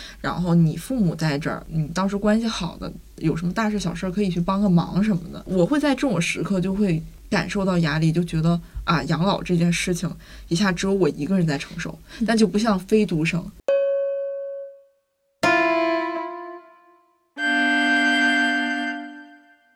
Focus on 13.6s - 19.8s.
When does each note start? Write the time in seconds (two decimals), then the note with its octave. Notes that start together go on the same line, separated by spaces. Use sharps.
13.68 C#5
15.43 E4 F4
17.38 B3 D4 F5 G6